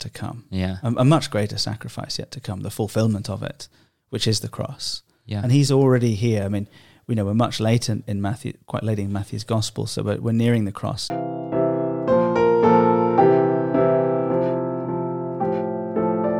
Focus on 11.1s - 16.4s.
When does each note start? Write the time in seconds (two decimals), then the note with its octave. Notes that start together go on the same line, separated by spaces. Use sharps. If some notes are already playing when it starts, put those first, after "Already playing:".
Already playing: C3 E3 F5
11.52 C3 E3 E5
12.07 A#2 F3 C5
12.36 A#4
12.63 A#2 F3 A4
13.18 C3 E3 G4
13.74 C3 E3 E4
14.30 C3 F3
14.84 C3 F3
15.40 A2 F3 G4
15.96 A2 F3 A4
16.24 D5